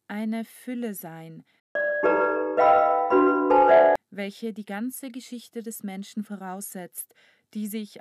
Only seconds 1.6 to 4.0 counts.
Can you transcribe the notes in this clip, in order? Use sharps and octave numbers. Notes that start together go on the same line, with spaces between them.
D5
D#4 G4 A4 B4 D5 A#5
B4 D#5 F5 G5 B5 E6
D4 F#4 B4 B5
A4 B4 C5 G#5 A5
C5 D5 E5 F#5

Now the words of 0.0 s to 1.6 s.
eine Fülle sein,